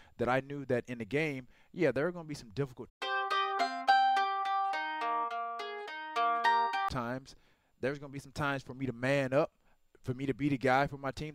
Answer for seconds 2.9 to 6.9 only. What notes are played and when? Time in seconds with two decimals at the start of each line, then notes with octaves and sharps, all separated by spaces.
3.02 G4 C5
3.30 G4 D#5
3.59 C4 F5
3.88 C4 G5
4.17 G4
4.45 G4
4.73 D#4
5.01 A#3
5.31 A#3
5.59 G#4
5.88 D#4
6.16 A#3
6.44 G4 A#5
6.73 G4